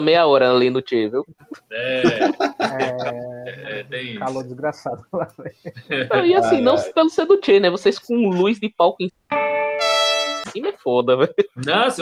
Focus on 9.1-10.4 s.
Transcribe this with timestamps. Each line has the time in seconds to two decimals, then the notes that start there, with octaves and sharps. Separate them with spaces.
9.32 D4 A4
9.80 E5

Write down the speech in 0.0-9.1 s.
meia hora ali no Tchê, viu? É, É, é, tem isso. calor desgraçado lá, velho. E assim, não pelo ser do Tchê, né? Vocês com luz de palco em